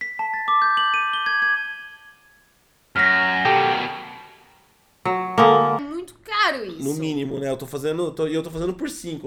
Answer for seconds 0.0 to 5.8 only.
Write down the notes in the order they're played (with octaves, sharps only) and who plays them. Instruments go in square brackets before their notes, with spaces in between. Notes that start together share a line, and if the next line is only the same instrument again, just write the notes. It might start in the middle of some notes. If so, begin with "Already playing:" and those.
[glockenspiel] B6
A5
A6
D6
G6
F#7
D#7
G7
G#6
G#6
[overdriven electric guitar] F#2 [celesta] F6 A#6
[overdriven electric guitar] B2 D#3 [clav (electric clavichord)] G4 A4 G5
[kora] F#3
D3 G#3 A#3